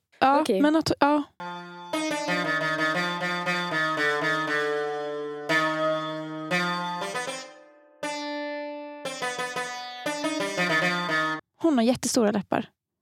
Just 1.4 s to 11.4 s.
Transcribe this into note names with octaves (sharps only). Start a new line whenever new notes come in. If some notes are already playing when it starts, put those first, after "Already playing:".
Already playing: F3
D#4
D4
F3
D#3
D#3
D#3
F3
F3
F3
D#3
D3
D#3
D3
D#3
F3
G3
B3
C4
D4
C4
B3
B3
B3
D4
D#4
G3
F3
D#3
F3
D#3